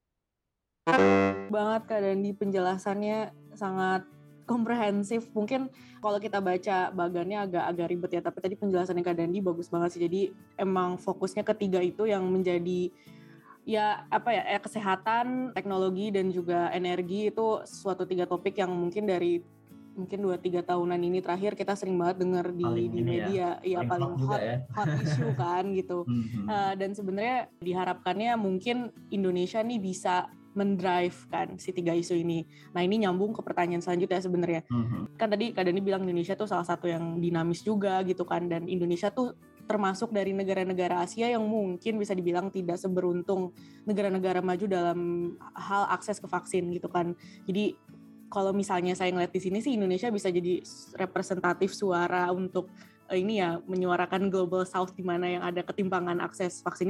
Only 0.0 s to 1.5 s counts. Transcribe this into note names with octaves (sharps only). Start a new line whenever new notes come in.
E3
C4
G2